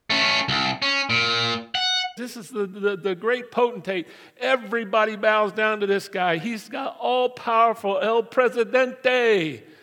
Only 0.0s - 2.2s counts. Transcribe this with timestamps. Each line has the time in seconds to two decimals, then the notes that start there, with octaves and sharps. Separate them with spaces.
0.10 A3 C#4
0.48 C2
0.82 C#4
1.10 A#2
1.75 F#5